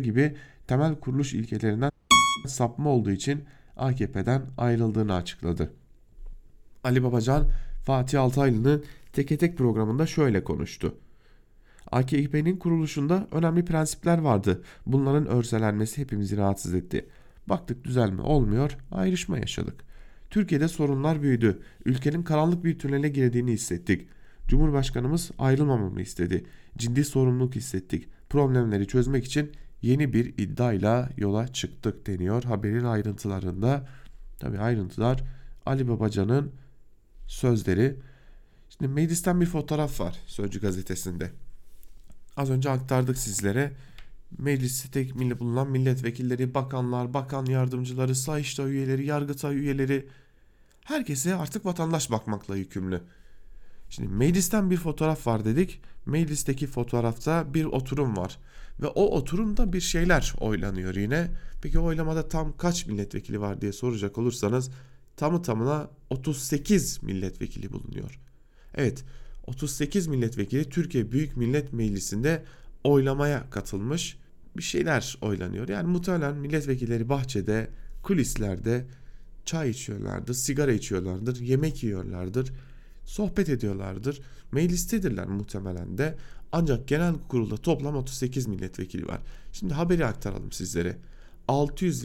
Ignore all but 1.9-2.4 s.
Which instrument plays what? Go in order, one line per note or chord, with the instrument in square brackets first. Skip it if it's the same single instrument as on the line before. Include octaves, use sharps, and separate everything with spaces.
[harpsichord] C#6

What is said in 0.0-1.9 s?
gibi temel kuruluş ilkelerinden